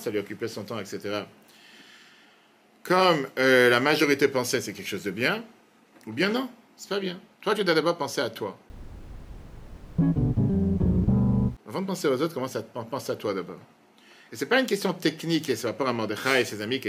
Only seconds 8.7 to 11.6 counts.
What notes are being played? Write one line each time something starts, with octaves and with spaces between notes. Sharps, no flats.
E3 F3 A3 C#4
A1 B2 D3
A2 C#3 G3
F2 G3
B1 F2 G#2 F#3
D1 B2 G3 A3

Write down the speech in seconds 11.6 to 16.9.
Avant de penser aux autres, commence à penser à toi d'abord. Et c'est pas une question technique et ce rapport à Mordechai et ses amis qui